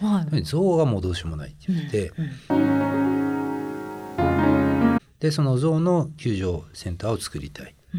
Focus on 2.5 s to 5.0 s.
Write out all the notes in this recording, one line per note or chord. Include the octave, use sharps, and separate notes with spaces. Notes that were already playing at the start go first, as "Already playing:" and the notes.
Already playing: G#2 D#3 F#3 C#4 D#4 F#4
C#4
C#4
G#4
F#4
F2 C#3 G#3 F4
D#4
C#4
A#3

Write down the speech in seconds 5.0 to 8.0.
でその象の救助センターを作りたい。